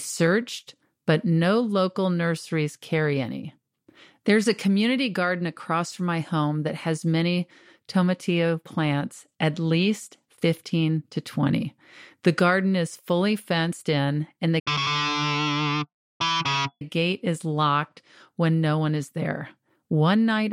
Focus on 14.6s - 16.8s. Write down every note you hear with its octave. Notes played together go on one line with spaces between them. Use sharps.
D3
C#3
D3
E3
C#3